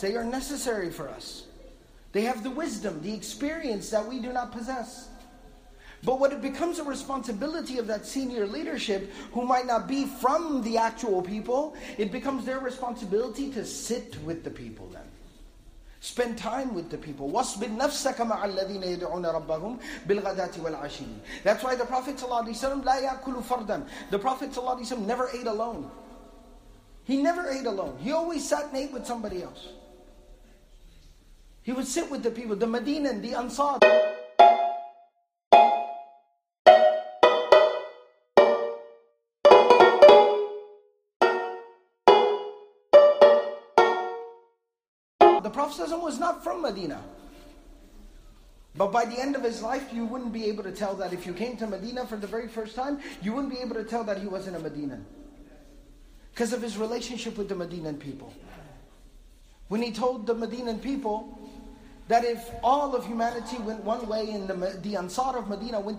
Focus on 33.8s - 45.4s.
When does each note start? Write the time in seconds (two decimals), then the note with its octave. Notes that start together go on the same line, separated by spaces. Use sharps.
33.82 B4 D#5
34.39 F5 G#5
35.52 F5 G#5
36.67 D#5 F#5
37.23 B4 D#5
37.52 B4 D#5
38.37 A#4 D5
39.45 D5
39.51 G#4 B4
39.70 B4
39.80 F#4 A#4
40.02 D5
40.08 G#4 B4
41.22 F#4 A#4
42.08 G#4 B4
42.93 A#4 D5
43.21 A#4 D5
43.78 F#4 A#4
45.21 F4 G#4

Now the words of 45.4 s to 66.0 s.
The Prophet ﷺ was not from Medina. But by the end of his life, you wouldn't be able to tell that if you came to Medina for the very first time, you wouldn't be able to tell that he wasn't a Medinan. Because of his relationship with the Medinan people. When he told the Medinan people that if all of humanity went one way and the, the Ansar of Medina went